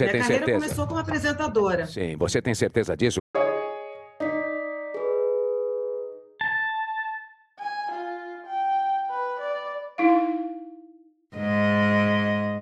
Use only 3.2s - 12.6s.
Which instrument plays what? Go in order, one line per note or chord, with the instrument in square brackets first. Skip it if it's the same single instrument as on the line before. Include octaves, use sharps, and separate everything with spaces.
[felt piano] G#4 C#5 D#5
[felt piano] D#4 [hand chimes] D5 B6
[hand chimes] G#4 B4
[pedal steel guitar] A5
[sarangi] G#5
F4
G5
B4
D5
[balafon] D#4 E4 F5
[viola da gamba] G#2 D#5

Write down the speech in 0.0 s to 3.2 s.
Minha tem carreira certeza? começou como apresentadora. Sim, você tem certeza disso,